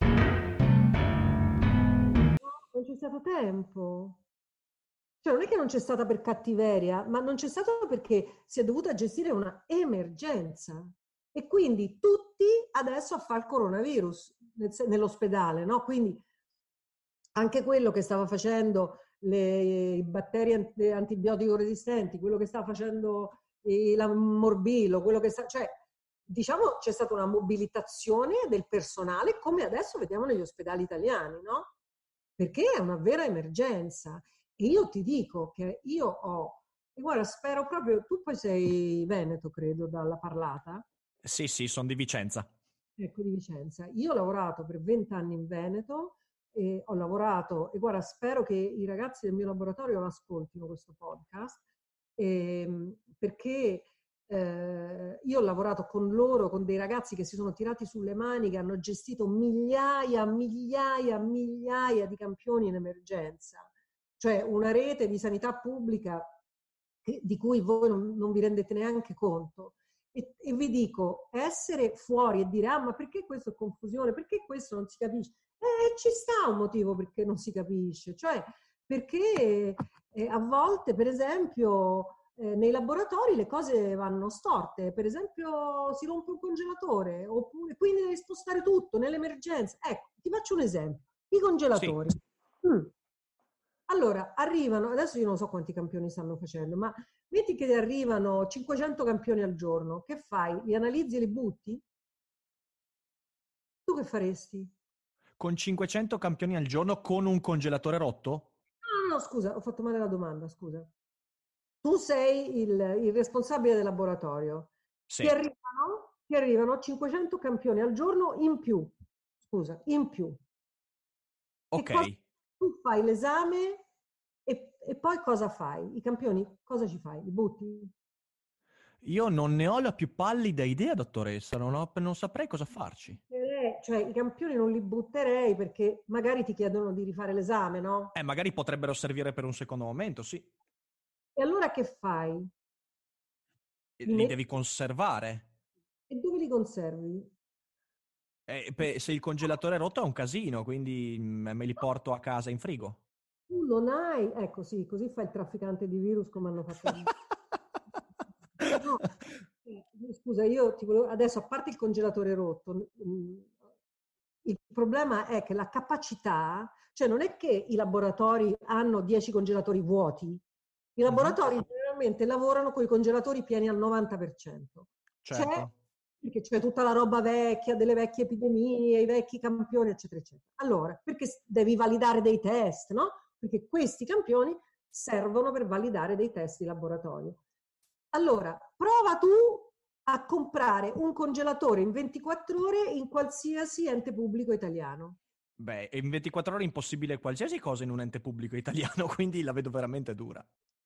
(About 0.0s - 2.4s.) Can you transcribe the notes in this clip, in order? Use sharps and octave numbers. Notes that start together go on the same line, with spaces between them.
D1 B1 F#2 A#3
F2
C3 G3 A3
F#1 D2 G2
E1 G#2 B3
D2 D#3 E3 A#3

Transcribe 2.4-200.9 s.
No, non c'è stato tempo. Cioè non è che non c'è stata per cattiveria, ma non c'è stato perché si è dovuta gestire una emergenza. E quindi tutti adesso a fare il coronavirus nell'ospedale, no? Quindi anche quello che stava facendo le, i batteri antibiotico resistenti, quello che stava facendo il morbillo, quello che sta, cioè diciamo c'è stata una mobilitazione del personale come adesso vediamo negli ospedali italiani, no? Perché è una vera emergenza. E io ti dico che io ho, e guarda, spero proprio, tu poi sei veneto, credo, dalla parlata. Sì, sì, sono di Vicenza. Ecco, di Vicenza. Io ho lavorato per vent'anni in Veneto e ho lavorato, e guarda, spero che i ragazzi del mio laboratorio ascoltino questo podcast, eh, perché eh, io ho lavorato con loro, con dei ragazzi che si sono tirati sulle mani, che hanno gestito migliaia, migliaia, migliaia di campioni in emergenza, cioè una rete di sanità pubblica che, di cui voi non, non vi rendete neanche conto. E, e, vi dico, essere fuori e dire, ah, ma perché questo è confusione? Perché questo non si capisce? Eh, ci sta un motivo perché non si capisce, cioè perché eh, a volte, per esempio, eh, nei laboratori le cose vanno storte, per esempio si rompe un congelatore, oppure quindi devi spostare tutto nell'emergenza. Ecco, ti faccio un esempio, i congelatori. Sì. Mm. Allora, arrivano, adesso io non so quanti campioni stanno facendo, ma metti che arrivano 500 campioni al giorno, che fai? Li analizzi e li butti? Tu che faresti? Con 500 campioni al giorno con un congelatore rotto? No, no, scusa, ho fatto male la domanda, scusa. Tu sei il, il responsabile del laboratorio. Sì. Ti, arrivano, ti arrivano 500 campioni al giorno in più. Scusa, in più. Ok tu fai l'esame e, e, poi cosa fai? I campioni cosa ci fai? Li butti? Io non ne ho la più pallida idea, dottoressa, non, ho, non saprei cosa farci. Eh, cioè, i campioni non li butterei perché magari ti chiedono di rifare l'esame, no? Eh, magari potrebbero servire per un secondo momento, sì. E allora che fai? Li ne... devi conservare. E dove li conservi? Eh, beh, se il congelatore è rotto è un casino, quindi mm, me li porto a casa in frigo. Tu non hai, ecco sì, così fa il trafficante di virus come hanno fatto. no, eh, scusa, io ti volevo, adesso a parte il congelatore rotto, il problema è che la capacità, cioè non è che i laboratori hanno 10 congelatori vuoti, i mhm. laboratori generalmente lavorano con i congelatori pieni al 90%. Certo. C'è perché c'è tutta la roba vecchia, delle vecchie epidemie, i vecchi campioni, eccetera, eccetera. Allora, perché devi validare dei test, no? Perché questi campioni servono per validare dei test di laboratorio. Allora, prova tu a comprare un congelatore in 24 ore in qualsiasi ente pubblico italiano. Beh, in 24 ore è impossibile qualsiasi cosa in un ente pubblico italiano, quindi la vedo veramente dura.